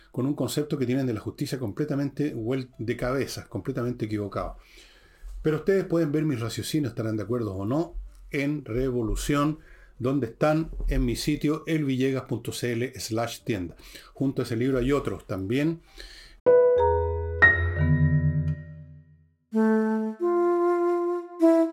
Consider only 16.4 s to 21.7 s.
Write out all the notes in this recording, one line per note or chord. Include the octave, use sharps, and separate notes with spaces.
B4 E5
E2 G#4 A#5
F2 A#6
D3 D#3 B3
A3
F4
E4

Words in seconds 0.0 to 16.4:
con un concepto que tienen de la justicia completamente de cabeza, completamente equivocado. Pero ustedes pueden ver mis raciocinios, estarán de acuerdo o no, en Revolución, donde están en mi sitio elvillegas.cl slash tienda. Junto a ese libro hay otros también,